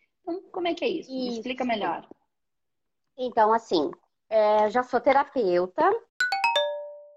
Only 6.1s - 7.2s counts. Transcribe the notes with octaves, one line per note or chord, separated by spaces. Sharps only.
F#6
G5
A#5
D5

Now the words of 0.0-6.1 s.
Então, como é que é isso? isso. Me explica melhor. Então, assim, é, já sou terapeuta,